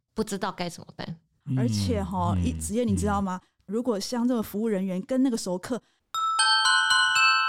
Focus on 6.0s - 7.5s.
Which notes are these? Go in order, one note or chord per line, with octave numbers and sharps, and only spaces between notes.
E6
A5 G6 G7
C6 F#6 F#7
C6 F#6 F#7
E6 G6 E7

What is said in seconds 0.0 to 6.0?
不知道该怎么办。而且哈，一职业，你知道吗？如果像这个服务人员跟那个熟客